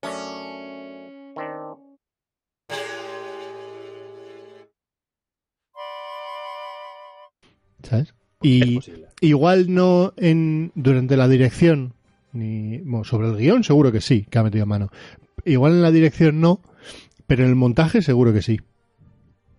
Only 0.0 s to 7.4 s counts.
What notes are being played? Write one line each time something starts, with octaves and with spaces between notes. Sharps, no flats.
F#2 A3 C#4 D4
D#3 C4 D4
A2 G#3 G4
D5 F#5 B5 C6